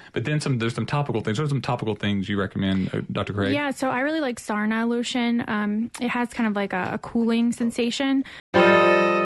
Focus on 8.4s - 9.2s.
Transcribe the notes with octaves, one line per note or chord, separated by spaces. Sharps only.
F3 G3 F4 A4 D#5